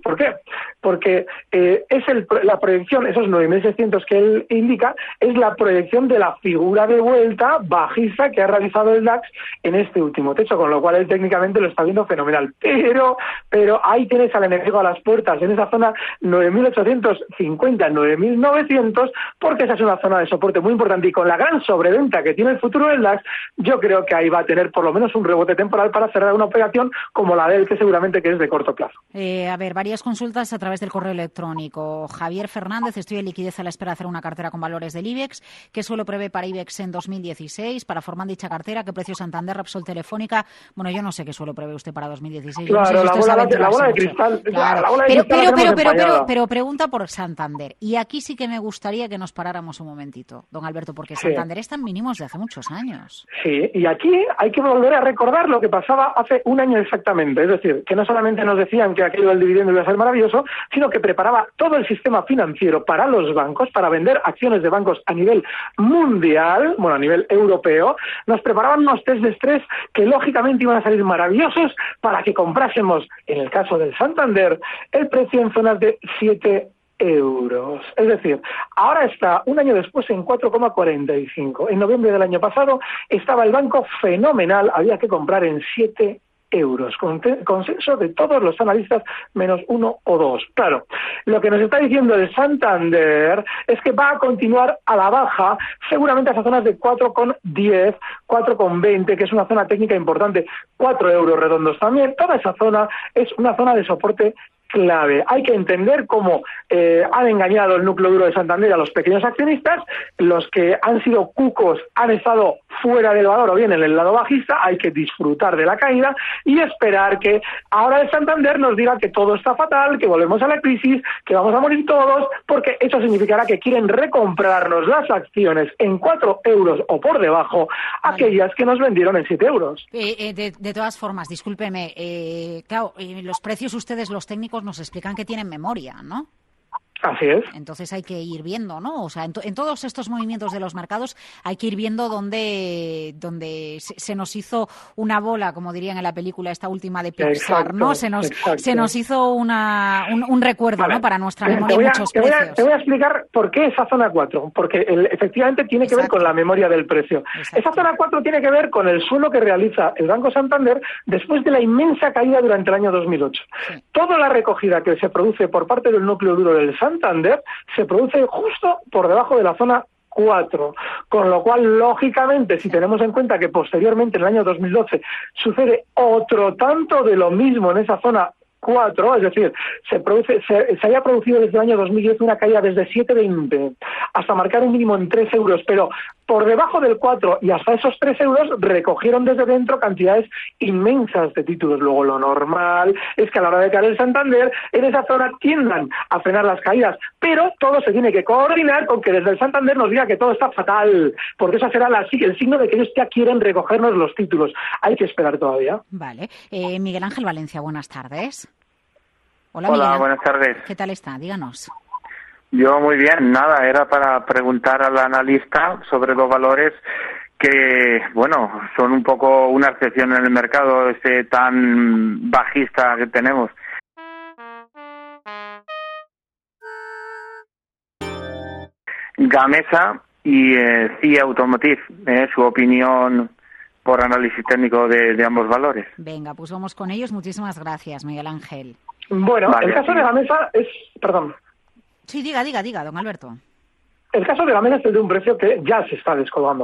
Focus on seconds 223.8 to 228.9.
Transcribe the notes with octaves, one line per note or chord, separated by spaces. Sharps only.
E4
A#3
D4
G#3
D#5
A4 A#5 F#6 G6
F2 C3 D4 D#4 G5 A6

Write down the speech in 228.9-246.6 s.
Gamesa y eh, CIA Automotive, eh, su opinión por análisis técnico de, ambos valores. Venga, pues vamos con ellos. Muchísimas gracias, Miguel Ángel. Bueno, el caso de Gamesa es, perdón. Sí, diga, diga, diga, don Alberto. El caso de la mesa es el de un precio que ya se está descolgando